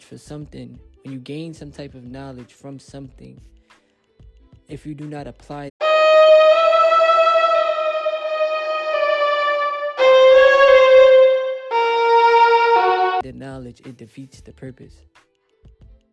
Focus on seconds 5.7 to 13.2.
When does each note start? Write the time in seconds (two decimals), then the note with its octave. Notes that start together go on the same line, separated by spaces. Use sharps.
5.81 D#5
6.51 E5
7.55 D#5
8.25 D#5
8.93 D5
9.98 C5
10.32 C#5
10.67 C5
11.72 A#4
12.76 F#4